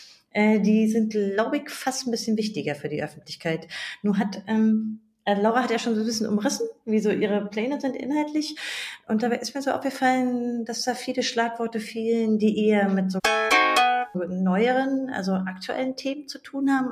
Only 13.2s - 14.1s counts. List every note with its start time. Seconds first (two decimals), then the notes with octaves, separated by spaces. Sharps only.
13.25 A3 G#5
13.51 C4 D#4 F#4
13.76 B3